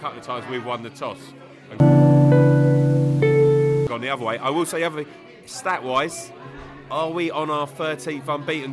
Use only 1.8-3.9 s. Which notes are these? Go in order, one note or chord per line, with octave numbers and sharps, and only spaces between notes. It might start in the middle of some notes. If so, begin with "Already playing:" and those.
Already playing: C#3 E3 B3 D4
B4
A4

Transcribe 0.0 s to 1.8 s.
couple of times we've won the toss and